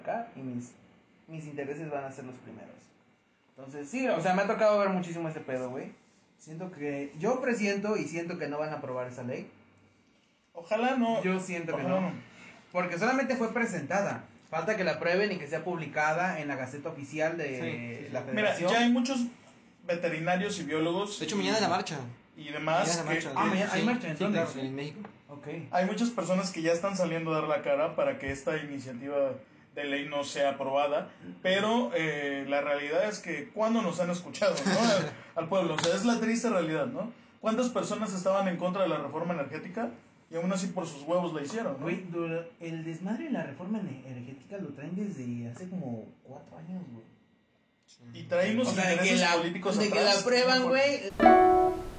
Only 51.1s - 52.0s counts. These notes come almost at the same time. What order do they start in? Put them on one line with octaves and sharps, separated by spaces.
D5 E4 F#5 F#4